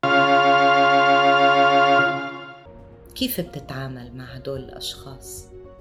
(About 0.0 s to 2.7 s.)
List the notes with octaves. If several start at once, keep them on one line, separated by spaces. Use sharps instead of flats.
C#3 F4 F5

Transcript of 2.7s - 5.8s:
كيف بتتعامل مع هدول الأشخاص؟